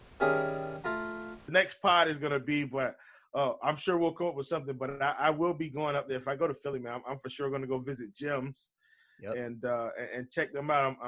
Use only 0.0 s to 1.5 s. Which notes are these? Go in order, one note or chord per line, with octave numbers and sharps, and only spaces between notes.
D#3 G3 C#4 E4 G#4 A#4
A3 F4 A#5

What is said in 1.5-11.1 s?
next pod is going to be, but uh, I'm sure we'll come up with something. But I, I, will be going up there. If I go to Philly, man, I'm, I'm for sure going to go visit Jim's yep. and uh, and check them out